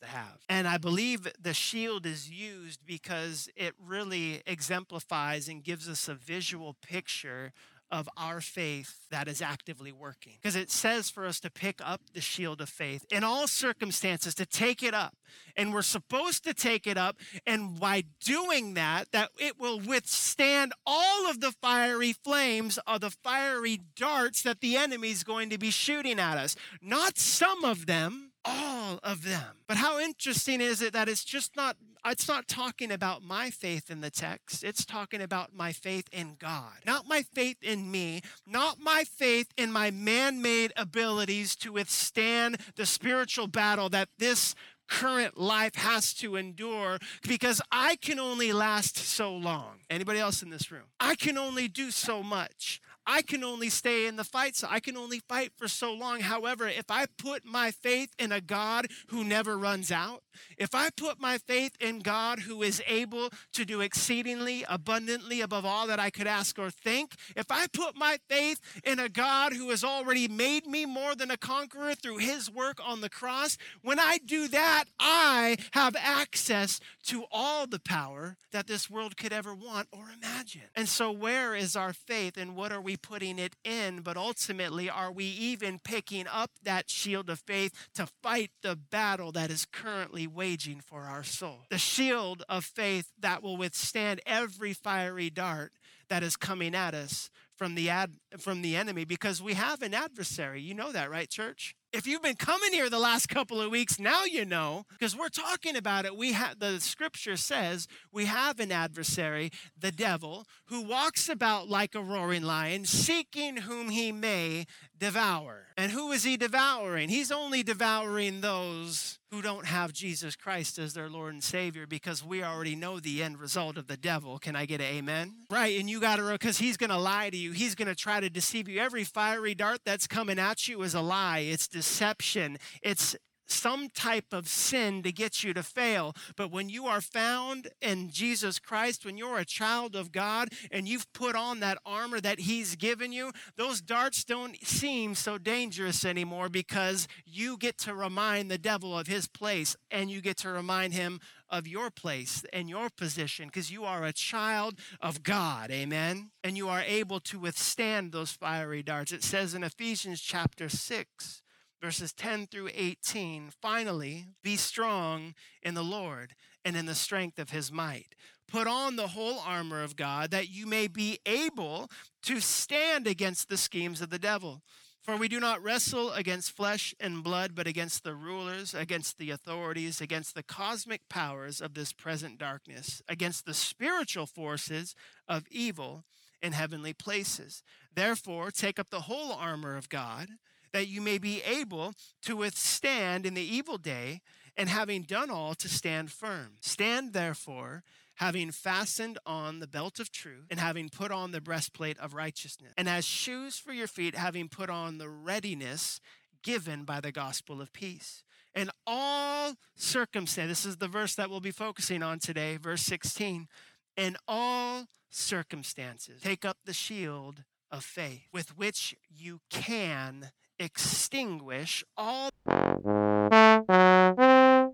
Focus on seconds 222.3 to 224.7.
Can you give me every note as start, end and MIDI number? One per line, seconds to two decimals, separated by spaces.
222.47 222.74 30
222.85 223.27 44
223.31 223.56 57
223.69 224.09 54
224.18 224.64 60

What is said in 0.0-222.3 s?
to have. And I believe the shield is used because it really exemplifies and gives us a visual picture of our faith that is actively working. Because it says for us to pick up the shield of faith in all circumstances, to take it up. And we're supposed to take it up. And by doing that, that it will withstand all of the fiery flames of the fiery darts that the enemy is going to be shooting at us. Not some of them, all of them. But how interesting is it that it's just not it's not talking about my faith in the text. It's talking about my faith in God. Not my faith in me, not my faith in my man-made abilities to withstand the spiritual battle that this current life has to endure because I can only last so long. Anybody else in this room? I can only do so much. I can only stay in the fight, so I can only fight for so long. However, if I put my faith in a God who never runs out, if I put my faith in God who is able to do exceedingly abundantly above all that I could ask or think, if I put my faith in a God who has already made me more than a conqueror through his work on the cross, when I do that, I have access to all the power that this world could ever want or imagine. And so, where is our faith and what are we putting it in, but ultimately, are we even picking up that shield of faith to fight the battle that is currently waging for our soul? The shield of faith that will withstand every fiery dart that is coming at us from the ad, from the enemy because we have an adversary. You know that, right, church? If you've been coming here the last couple of weeks, now you know because we're talking about it. We have the scripture says we have an adversary, the devil, who walks about like a roaring lion, seeking whom he may devour. And who is he devouring? He's only devouring those who don't have Jesus Christ as their Lord and Savior because we already know the end result of the devil. Can I get an amen? Right, and you got to, because he's going to lie to you. He's going to try to deceive you. Every fiery dart that's coming at you is a lie, it's deception, it's some type of sin to get you to fail. But when you are found in Jesus Christ, when you're a child of God and you've put on that armor that He's given you, those darts don't seem so dangerous anymore because you get to remind the devil of his place and you get to remind him of your place and your position because you are a child of God. Amen. And you are able to withstand those fiery darts. It says in Ephesians chapter 6, verses 10 through 18. Finally, be strong in the Lord and in the strength of his might. Put on the whole armor of God that you may be able to stand against the schemes of the devil. For we do not wrestle against flesh and blood, but against the rulers, against the authorities, against the cosmic powers of this present darkness, against the spiritual forces of evil in heavenly places. Therefore, take up the whole armor of God that you may be able to withstand in the evil day, and having done all, to stand firm. Stand therefore, having fastened on the belt of truth, and having put on the breastplate of righteousness, and as shoes for your feet, having put on the readiness given by the gospel of peace. In all circumstances, this is the verse that we'll be focusing on today, verse 16. In all circumstances, take up the shield of faith with which you can extinguish all